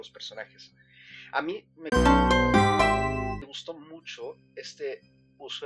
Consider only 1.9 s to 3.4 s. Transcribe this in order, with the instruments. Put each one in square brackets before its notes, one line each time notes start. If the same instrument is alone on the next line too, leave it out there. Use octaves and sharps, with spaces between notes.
[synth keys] B1 C6 G6 [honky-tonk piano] B3
[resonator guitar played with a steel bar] C#4 [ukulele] A5
[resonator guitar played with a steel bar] C5
[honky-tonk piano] G#2 [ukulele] G4 [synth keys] D6 B6
[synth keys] G#1 B6 E7 [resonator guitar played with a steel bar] E5 G5 [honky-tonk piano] C6